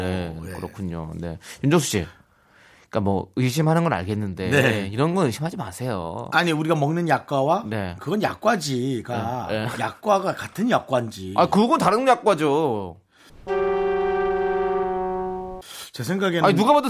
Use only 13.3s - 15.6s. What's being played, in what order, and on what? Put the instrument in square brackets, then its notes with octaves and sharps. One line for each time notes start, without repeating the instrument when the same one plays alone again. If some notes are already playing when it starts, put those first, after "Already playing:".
[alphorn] F#3 [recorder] G4